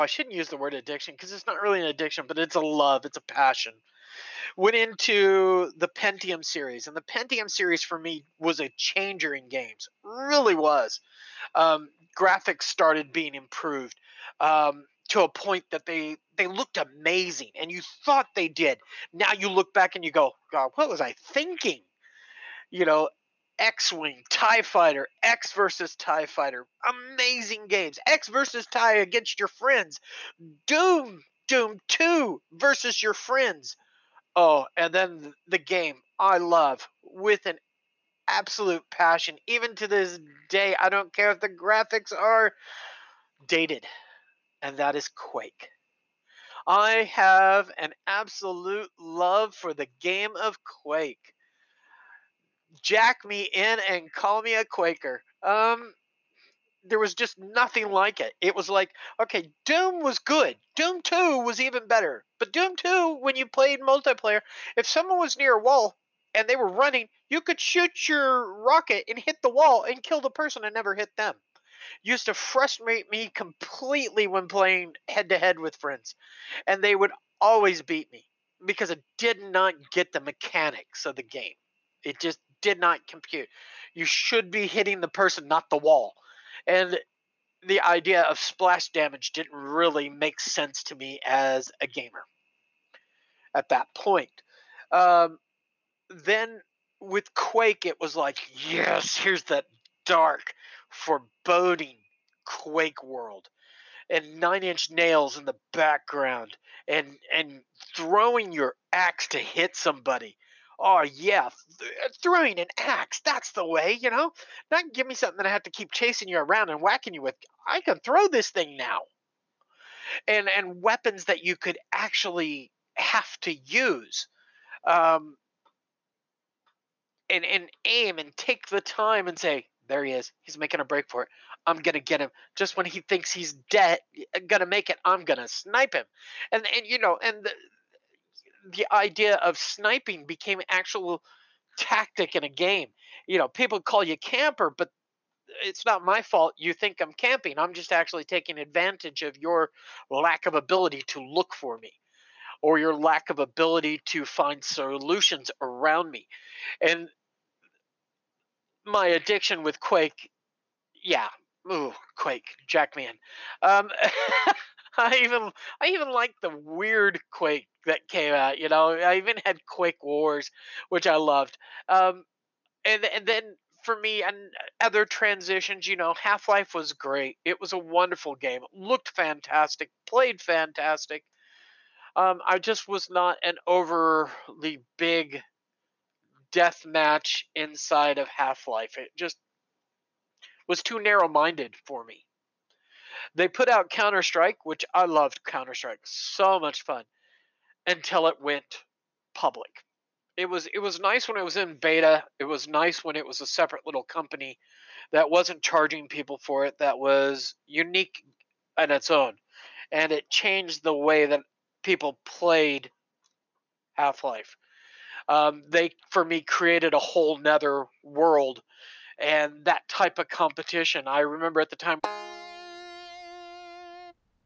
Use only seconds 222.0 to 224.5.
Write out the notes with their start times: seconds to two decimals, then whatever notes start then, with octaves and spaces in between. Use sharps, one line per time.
222.04 G#3 F4